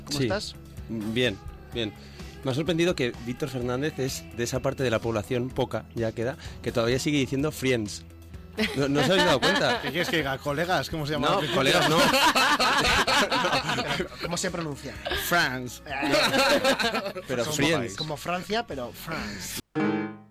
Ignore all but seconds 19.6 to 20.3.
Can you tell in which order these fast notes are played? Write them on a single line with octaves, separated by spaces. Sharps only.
D#3 G#3 A2